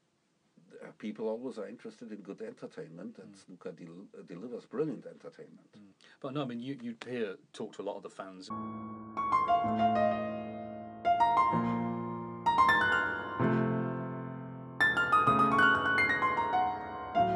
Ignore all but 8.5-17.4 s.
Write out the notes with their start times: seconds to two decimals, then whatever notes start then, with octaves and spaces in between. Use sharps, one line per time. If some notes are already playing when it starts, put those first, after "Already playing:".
Already playing: A2 C#6
9.17 C#6
9.32 C6
9.48 F5
9.64 A2 A3
9.79 F5
9.95 D#5
10.11 D#5
11.05 F5
11.20 A#5
11.37 C6
11.52 A#2 F3 A#3
12.46 A#5
12.58 C6
12.69 A6
12.81 F#6
12.92 F6
13.39 C3 F3 A3
14.81 A6
14.97 F6
15.12 D#6
15.27 C#3 A3 D#6
15.39 D#6
15.52 C#6
15.58 F#6
15.63 F6
15.75 F#6
15.86 F#6
15.98 C7
16.09 A#6
16.22 C6
16.37 A#5
16.53 F#5
17.15 A2 F#3 A3 F5